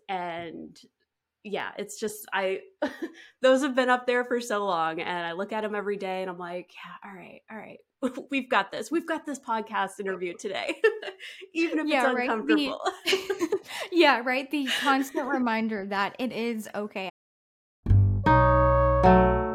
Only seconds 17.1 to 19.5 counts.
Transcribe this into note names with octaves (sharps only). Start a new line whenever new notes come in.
G1 G2
B1 D#4 C#5
F#3 A3